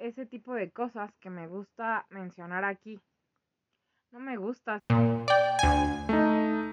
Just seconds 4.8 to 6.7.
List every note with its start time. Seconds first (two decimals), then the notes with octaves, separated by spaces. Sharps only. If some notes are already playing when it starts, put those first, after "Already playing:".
4.90 A#2
5.28 D5 G5
5.59 D2 G#5
6.09 A3 D#4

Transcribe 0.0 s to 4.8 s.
ese tipo de cosas que me gusta mencionar aquí. No me gusta